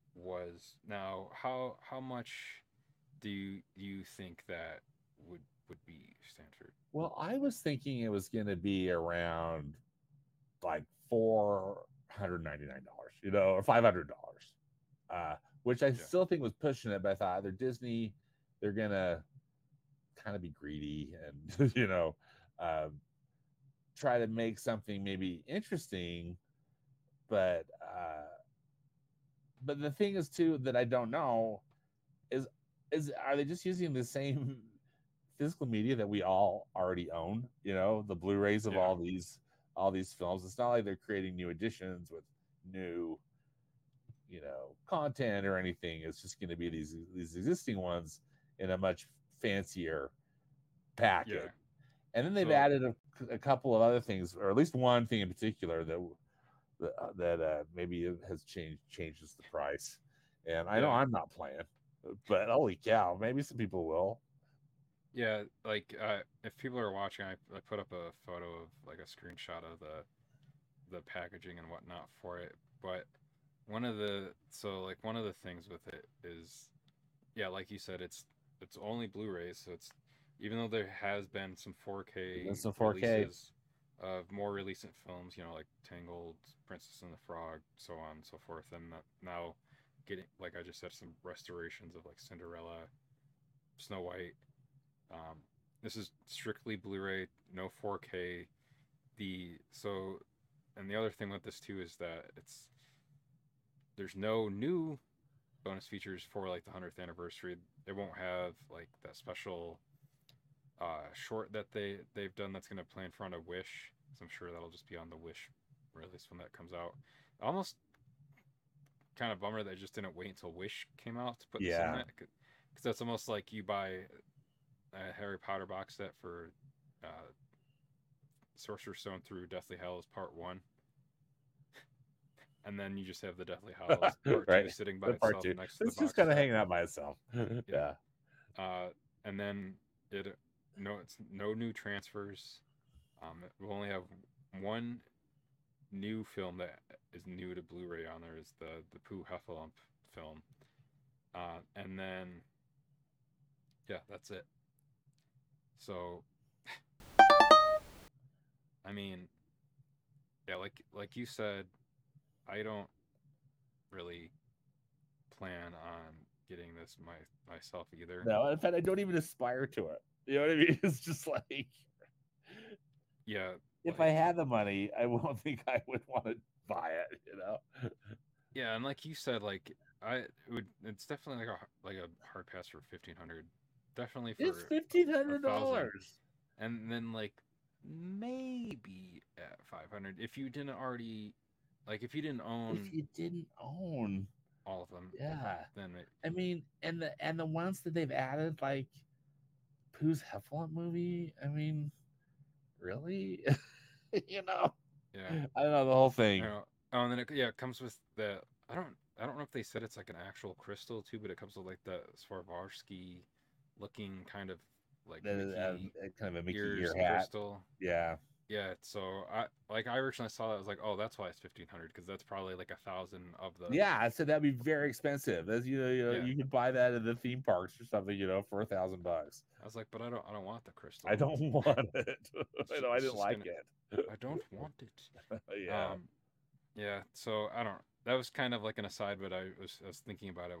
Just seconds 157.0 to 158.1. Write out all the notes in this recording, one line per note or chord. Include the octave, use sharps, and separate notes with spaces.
G5
D5
A5
D#5